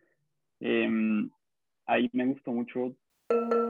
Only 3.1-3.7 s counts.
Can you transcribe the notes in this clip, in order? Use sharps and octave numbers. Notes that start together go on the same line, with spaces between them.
A#3 A#4
A#4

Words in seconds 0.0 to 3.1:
Em, ahí me gustó mucho